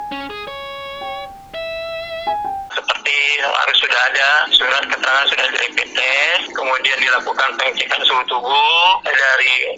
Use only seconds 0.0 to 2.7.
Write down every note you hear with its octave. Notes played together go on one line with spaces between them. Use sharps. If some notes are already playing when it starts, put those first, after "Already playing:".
Already playing: G#5
C#4
G#4
C#5
G5
E5
G#5
G5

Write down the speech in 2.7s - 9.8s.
Seperti harus sudah ada surat keterangan sudah rapid test, kemudian dilakukan pengecekan suhu tubuh dari